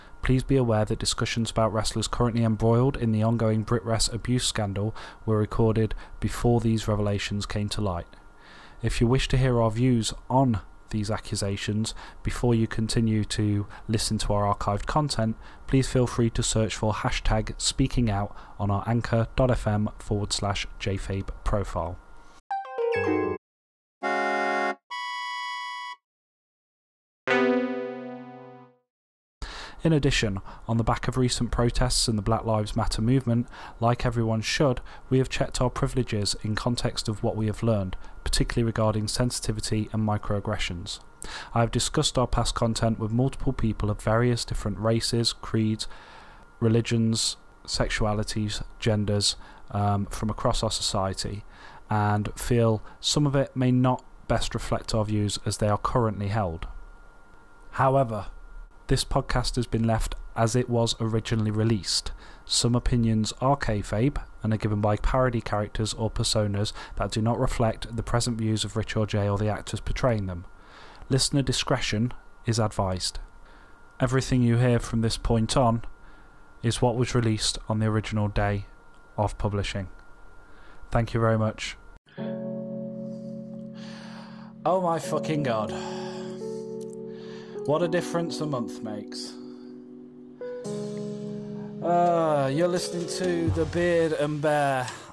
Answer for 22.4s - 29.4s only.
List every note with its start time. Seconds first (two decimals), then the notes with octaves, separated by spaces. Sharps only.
22.51 G5
22.65 C5
22.78 A#4 B4
22.92 G2 G#4 G#6 C#7 E7
23.04 D#4 F#4 G4 A4 C6
23.23 F2 G3
24.03 G#3 C#4 F#4 F5
24.91 B5 C#6
27.27 C3 B3